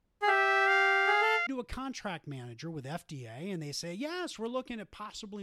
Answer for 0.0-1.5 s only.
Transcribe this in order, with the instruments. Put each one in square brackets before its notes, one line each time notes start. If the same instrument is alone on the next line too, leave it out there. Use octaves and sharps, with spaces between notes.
[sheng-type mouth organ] G#4
[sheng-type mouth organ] G4 [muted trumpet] E5
[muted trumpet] F5
[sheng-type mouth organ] G#4
A4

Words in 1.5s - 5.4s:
to a contract manager with FDA and they say, yes, we're looking at possibly